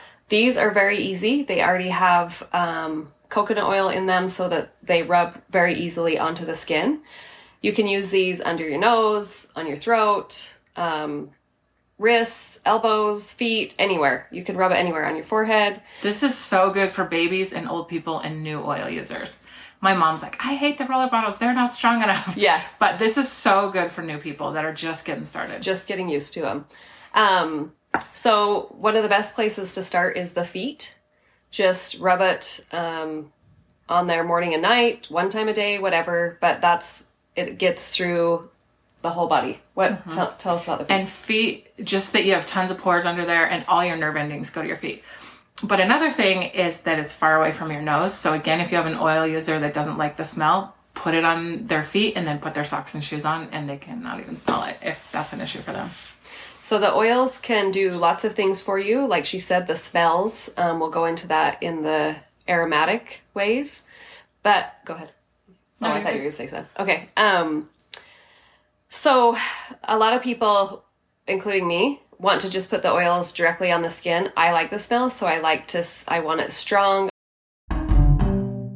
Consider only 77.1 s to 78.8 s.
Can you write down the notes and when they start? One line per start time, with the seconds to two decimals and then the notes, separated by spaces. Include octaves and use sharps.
77.71 D#4
77.89 F#1 D3
78.19 B2 G3